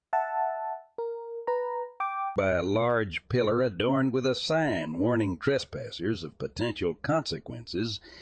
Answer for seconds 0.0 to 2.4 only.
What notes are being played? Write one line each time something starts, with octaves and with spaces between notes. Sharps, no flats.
E5 F#5 A5
A#4
B4 A#5
G5 D6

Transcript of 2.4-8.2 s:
by a large pillar adorned with a sign warning trespassers of potential consequences,